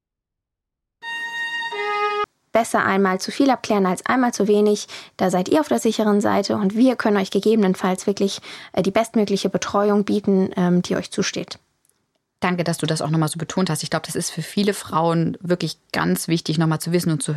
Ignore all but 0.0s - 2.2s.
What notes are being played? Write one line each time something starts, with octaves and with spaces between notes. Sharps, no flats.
A#5
G#4